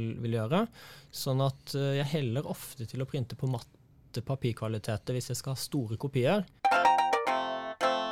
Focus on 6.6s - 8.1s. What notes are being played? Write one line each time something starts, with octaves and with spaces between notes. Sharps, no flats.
G5
F3 A3 C4 F5 A5
G5 A#5
G5 A#5
A#4 D5
C3 F3 A3 C4
F3 A3 C4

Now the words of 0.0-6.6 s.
vil gjøre. Sånn at jeg heller ofte til å printe på matte papirkvaliteter hvis jeg skal ha store kopier.